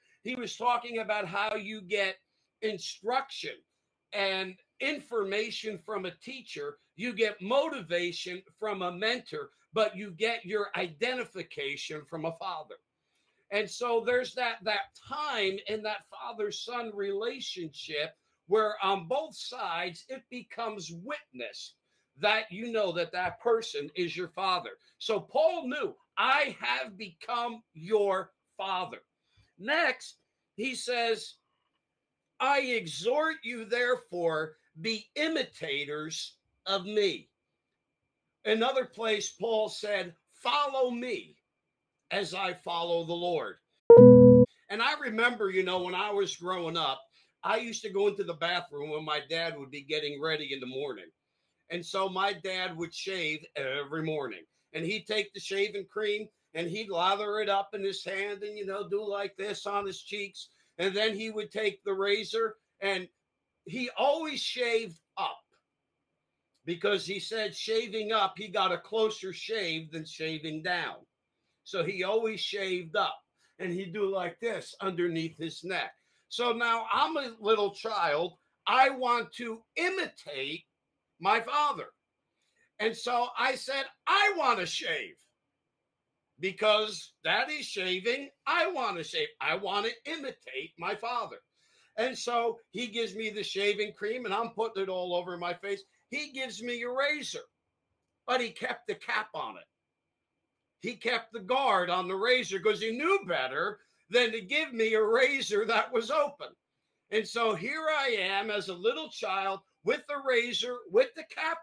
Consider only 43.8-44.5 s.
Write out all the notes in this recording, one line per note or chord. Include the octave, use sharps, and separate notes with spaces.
A#4
B2 G#3 B3 B4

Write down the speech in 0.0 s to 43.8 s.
He was talking about how you get instruction and information from a teacher, you get motivation from a mentor, but you get your identification from a father. And so there's that that time in that father son relationship where on both sides it becomes witness that you know that that person is your father. So Paul knew, I have become your father. Next, he says, I exhort you, therefore, be imitators of me. Another place, Paul said, Follow me as I follow the Lord.